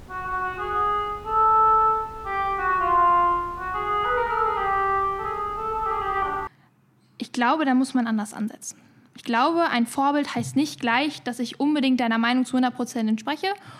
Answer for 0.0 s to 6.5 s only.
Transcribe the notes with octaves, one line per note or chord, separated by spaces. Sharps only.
F#4
F#4
F#4
G#4
A4
G4
F#4
F#4
F4
F#4
G#4
B4
A#4
A4
G#4
G4
A4
G#4
A4
A4
G4
G#4
G4
G4
D4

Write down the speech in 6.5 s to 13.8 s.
Ich glaube, da muss man anders ansetzen. Ich glaube, ein Vorbild heißt nicht gleich, dass ich unbedingt deiner Meinung zu 100% entspreche